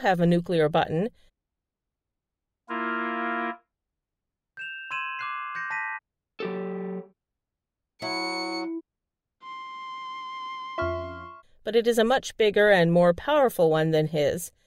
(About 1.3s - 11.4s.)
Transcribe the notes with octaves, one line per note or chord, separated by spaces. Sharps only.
A#3 E4 F4 A#4
G6 E7 F7
C6 E6 G#6 D#7 E7 F#7
D6 F#6 C7
F#6 G6 A#6 C#7
A5 A#6 B6 D#7
F#3 G4 A4
F#3 E4 C#7
C6
F2 C#4 F4 E5 C#6 F6